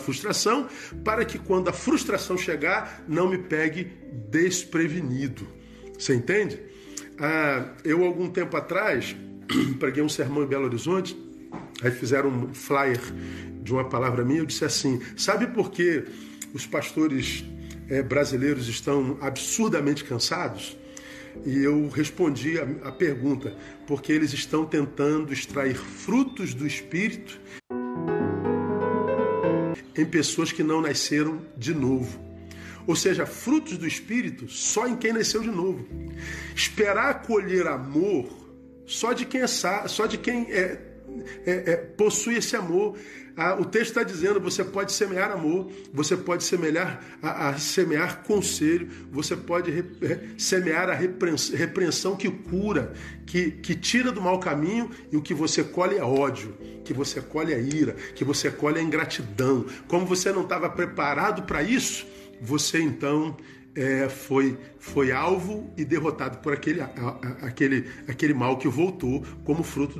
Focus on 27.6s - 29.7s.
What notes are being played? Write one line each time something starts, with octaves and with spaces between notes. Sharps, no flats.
B3 F#4
E3
F#4 G#4
G2
B3 G#4 A#4
G#3
A4 B4
G#3
C5
G#3 A4 B4
E3 A#4 C5